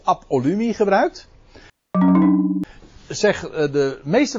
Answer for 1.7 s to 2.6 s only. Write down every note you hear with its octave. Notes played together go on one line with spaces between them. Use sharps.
F#3
C#4
F#3
D#4
D4